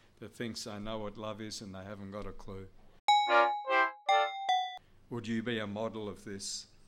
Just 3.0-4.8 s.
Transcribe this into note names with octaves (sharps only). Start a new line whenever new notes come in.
G#5
C#4 F4 A#4 D5
E4 G4 C5
F4 A4 D5 G5
F#5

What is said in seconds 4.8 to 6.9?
Would you be a model of this?